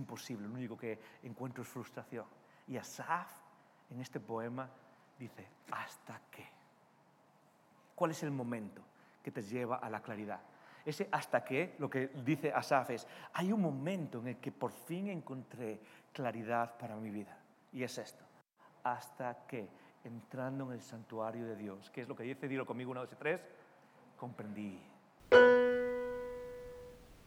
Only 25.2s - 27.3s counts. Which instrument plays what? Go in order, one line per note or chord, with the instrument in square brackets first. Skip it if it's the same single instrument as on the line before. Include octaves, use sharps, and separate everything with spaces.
[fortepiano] B3 B4 F#6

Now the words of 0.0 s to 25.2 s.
imposible. Lo único que encuentro es frustración. Y Asaf, en este poema, dice, ¿hasta qué? ¿Cuál es el momento que te lleva a la claridad? Ese hasta qué, lo que dice Asaf es, hay un momento en el que por fin encontré claridad para mi vida. Y es esto, hasta que entrando en el santuario de Dios. ¿Qué es lo que dice? Dilo conmigo, una, dos y tres. Comprendí.